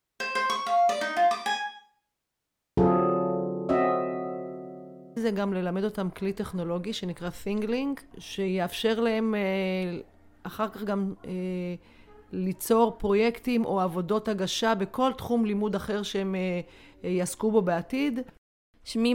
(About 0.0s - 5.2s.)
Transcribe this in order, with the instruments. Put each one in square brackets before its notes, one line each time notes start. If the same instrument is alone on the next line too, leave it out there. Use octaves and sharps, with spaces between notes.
[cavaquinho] C5
C5
C#6
F5
D5
D#4
F4
D6
G#5
[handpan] D3 F#3 C4 F4 G#4 A4
C4 C#4 F#4 D#5 E5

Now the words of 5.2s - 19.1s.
את זה גם ללמד אותם כלי טכנולוגי שנקרא Thinglink, שיאפשר להם אחר כך גם אה, ליצור פרויקטים או עבודות הגשה בכל תחום לימוד אחר שהם אה, אה, יעסקו בו בעתיד. שמי